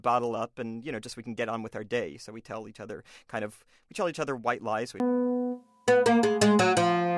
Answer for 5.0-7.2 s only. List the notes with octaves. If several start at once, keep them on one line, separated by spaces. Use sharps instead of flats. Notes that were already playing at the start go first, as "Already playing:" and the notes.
Already playing: B3
B3
A#3
G#3
G#3
F#3
F3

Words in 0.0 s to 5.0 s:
bottle up and, you know, just we can get on with our day. So we tell each other kind of, we tell each other white lies so we